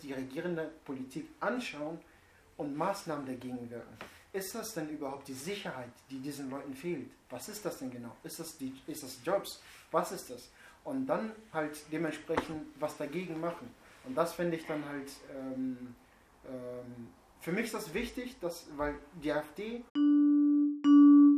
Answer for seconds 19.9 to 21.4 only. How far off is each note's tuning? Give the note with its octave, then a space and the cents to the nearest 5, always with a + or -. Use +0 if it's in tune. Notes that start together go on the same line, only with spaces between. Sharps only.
D4 -15
D4 -35